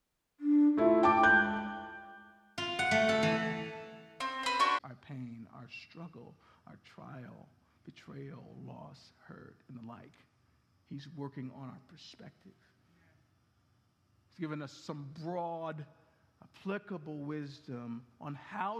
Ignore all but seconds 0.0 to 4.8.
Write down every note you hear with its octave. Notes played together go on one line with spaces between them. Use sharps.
D4
A3 E4 F4
G5 A5 D6
G#3 F#6 G6
F4
F#5
A3
A4
E3
C4
B4 C5
D4 F#4 C6 C#6